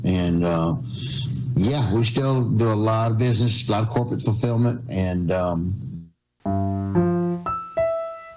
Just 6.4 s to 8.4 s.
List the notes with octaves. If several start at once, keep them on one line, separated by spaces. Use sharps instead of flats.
G2
F3
E6
E5